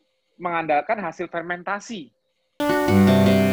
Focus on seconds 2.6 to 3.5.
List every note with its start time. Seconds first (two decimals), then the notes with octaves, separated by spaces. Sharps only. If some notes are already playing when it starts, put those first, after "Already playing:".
Already playing: D4
2.69 F#4
2.88 G2 F#4
3.07 C3
3.26 C3